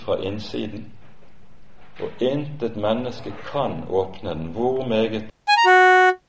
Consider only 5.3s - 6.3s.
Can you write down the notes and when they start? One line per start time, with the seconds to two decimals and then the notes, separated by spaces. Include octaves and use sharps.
5.48 G#5
5.57 A#5
5.66 F#4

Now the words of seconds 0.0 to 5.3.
fra innsiden. Og intet menneske kan åpne den, hvor meget